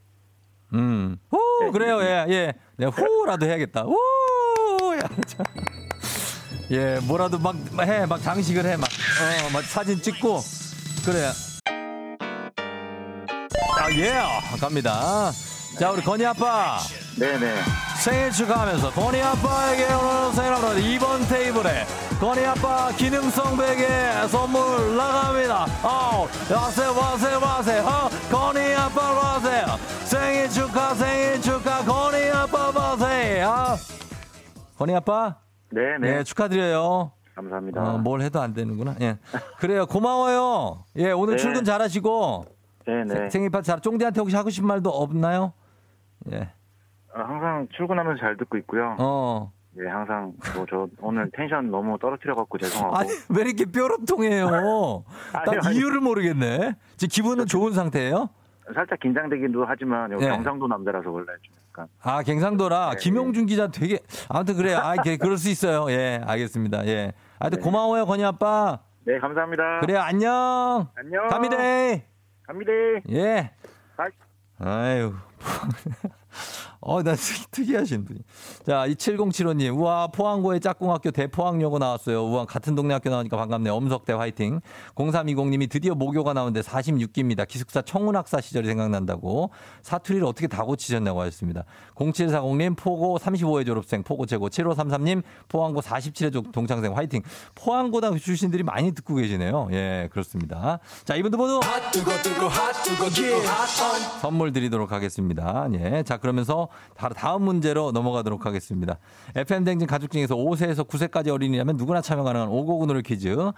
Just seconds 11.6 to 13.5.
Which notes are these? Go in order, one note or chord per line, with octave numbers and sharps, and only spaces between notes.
A#3 D#4 G#4 D#5 F5 G5
D3 G3 A#3 B3 E4 F#4
G2 G3 G#3 A#4 D5
C#4 G4 G#4 A#4 D5 G#5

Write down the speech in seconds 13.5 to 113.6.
아, 예. 갑니다. 자, 우리 건희 아빠. 네네. 생일 축하하면서 건희 아빠에게 오늘 생일 합니다. 2번 테이블에 건희 아빠 기능성 베개 선물 나갑니다. 어, 와세요, 와세요, 와세요. 어, 건희 아빠 와세요. 생일 축하, 생일 축하, 건희 아빠 와세요. 건희 아빠, 네네. 네, 축하드려요. 감사합니다. 어, 뭘 해도 안 되는구나. 예. 그래요, 고마워요. 예, 오늘 네. 출근 잘하시고. 네네. 생일 파티 잘, 쫑디한테 혹시 하고 싶은 말도 없나요? 예. 어, 항상 출근하면서 잘 듣고 있고요. 어. 예, 항상 뭐 저 오늘 텐션 너무 떨어뜨려 갖고 죄송하고. 아니 왜 이렇게 뾰로통해요? 난 아니요, 아니요. 이유를 모르겠네. 지금 기분은 좋은 상태예요? 살짝 긴장되기도 하지만 여기 네. 경상도 남자라서 원래 좀 약간 아 갱상도라 네. 김용준 기자 되게 아무튼 그래요. 아 그럴 수 있어요. 예 알겠습니다. 예. 하여튼 네. 고마워요 건희 아빠. 네 감사합니다. 그래요 안녕. 안녕. 갑니다. 갑니다. 예. bye. 아유. 어, 나 특이하신 분이. 자, 이 7075님. 우와, 포항고의 짝꿍학교 대포항여고 나왔어요. 우와, 같은 동네 학교 나오니까 반갑네요. 엄석대 화이팅. 0320님이 드디어 모교가 나오는데 46기입니다. 기숙사 청운학사 시절이 생각난다고. 사투리를 어떻게 다 고치셨냐고 하셨습니다. 0740님, 포고 35회 졸업생, 포고 최고. 7533님, 포항고 47회 동창생 화이팅. 포항고등 출신들이 많이 듣고 계시네요. 예, 그렇습니다. 자, 이분들 모두 선물 드리도록 하겠습니다. 예. 자, 그러면서 다음 문제로 넘어가도록 하겠습니다. FM댕진 가족 중에서 5세에서 9세까지 어린이라면 누구나 참여 가능한 오고구 노래 퀴즈.